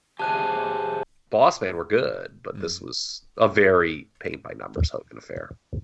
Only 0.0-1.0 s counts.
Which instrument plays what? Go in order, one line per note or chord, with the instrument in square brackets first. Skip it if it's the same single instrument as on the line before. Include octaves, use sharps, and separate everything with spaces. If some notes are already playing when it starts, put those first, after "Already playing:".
[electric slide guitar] G4 G#4 C5 [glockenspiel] A5 F#6 D#7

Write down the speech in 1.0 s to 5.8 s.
Boss Man were good, but this mm. was a very paint by numbers Hogan affair.